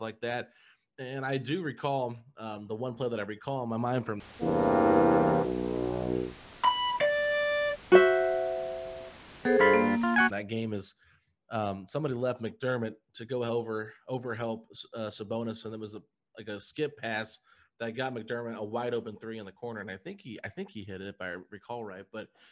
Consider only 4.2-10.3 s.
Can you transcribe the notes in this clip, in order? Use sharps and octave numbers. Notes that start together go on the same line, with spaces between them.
E2 G2 C3 E3 A#3
B1
B5
D5
F#4 C5 E5
B3 G#4 A4 C5
G2 F4 B5
A#3
F4
F#4 F#5 G#5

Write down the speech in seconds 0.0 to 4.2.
like that. And I do recall um, the one play that I recall in my mind from